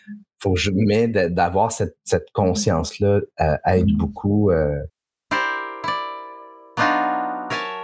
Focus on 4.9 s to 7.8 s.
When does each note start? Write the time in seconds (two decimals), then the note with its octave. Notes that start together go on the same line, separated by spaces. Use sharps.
5.31 E4 G4 A#4 C5 D5
5.84 E4 D5
6.77 F#3 B3 D4 D#4 F4 F#4
7.50 A#4 C#5 E5 G#5 A5